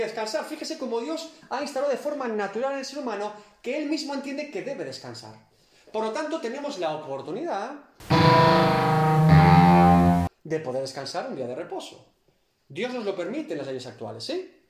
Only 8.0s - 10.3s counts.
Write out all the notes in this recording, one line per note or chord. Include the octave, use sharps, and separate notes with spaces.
D#3 B4
F2